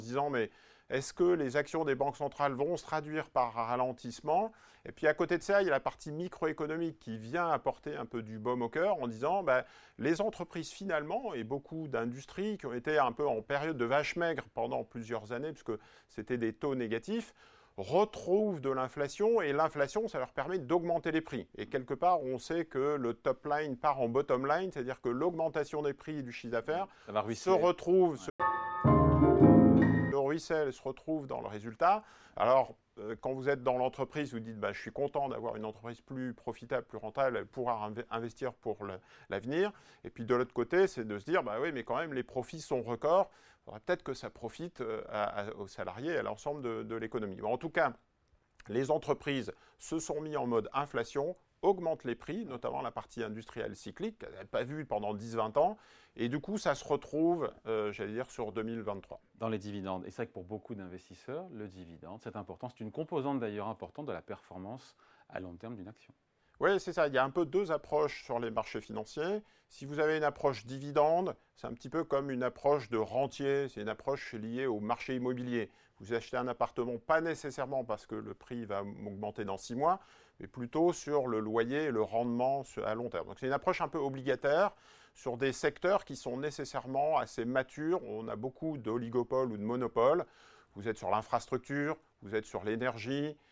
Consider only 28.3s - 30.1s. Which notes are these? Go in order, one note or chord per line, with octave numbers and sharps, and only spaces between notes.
A5 C#6 D#6 A6
D#2 C#3 D#5 C6
D4 F4 G4 A4 F5
E2 A2 E3 A#3 C4 C#4
A#6